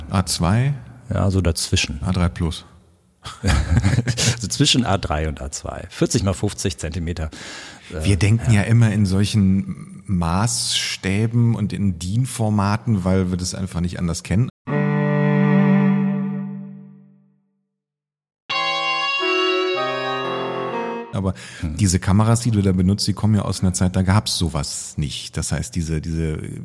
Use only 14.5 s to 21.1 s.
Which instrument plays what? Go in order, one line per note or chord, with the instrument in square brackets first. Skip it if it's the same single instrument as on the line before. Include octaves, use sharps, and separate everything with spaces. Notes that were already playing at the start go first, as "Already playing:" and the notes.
[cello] D3 G3
[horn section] E3 G5 C6 [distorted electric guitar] C#5
[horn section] E4 [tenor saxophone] F#4
[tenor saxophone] C3 [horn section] D#5 G5
[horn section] F3 F#3 A3
[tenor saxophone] A#3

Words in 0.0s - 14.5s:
A2? Ja, so dazwischen. A3 Plus. also zwischen A3 und A2. 40 mal 50 Zentimeter. Äh, Wir denken ja. ja. immer in solchen Maßstäben und in DIN-Formaten, weil wir das einfach nicht anders kennen.